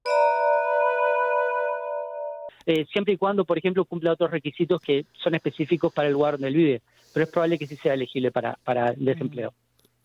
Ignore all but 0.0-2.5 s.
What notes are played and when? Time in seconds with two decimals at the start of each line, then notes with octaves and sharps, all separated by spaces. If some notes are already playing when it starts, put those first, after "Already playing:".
0.06 B4 D5 E5 A#5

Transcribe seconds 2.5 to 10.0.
eh, siempre y cuando, por ejemplo, cumpla otros requisitos que son específicos para el lugar donde él vive. Pero es probable que sí sea elegible para, para el desempleo.